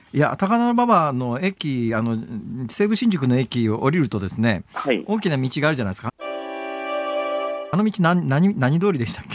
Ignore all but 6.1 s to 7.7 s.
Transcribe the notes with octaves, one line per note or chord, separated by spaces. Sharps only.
C#4 E4 G4 C5 D5